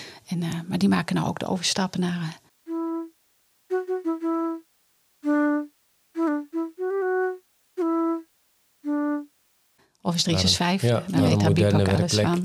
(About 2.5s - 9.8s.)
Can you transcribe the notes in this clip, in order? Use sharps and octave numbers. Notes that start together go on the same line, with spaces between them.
E4
F#4
F#4
E4
E4
D4
E4
D4
E4
F#4
G4
F#4
F#4
E4
D4